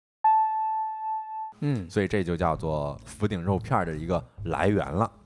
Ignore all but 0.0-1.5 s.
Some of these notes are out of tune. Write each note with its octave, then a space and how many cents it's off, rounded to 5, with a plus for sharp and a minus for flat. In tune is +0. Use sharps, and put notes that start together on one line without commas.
A5 -10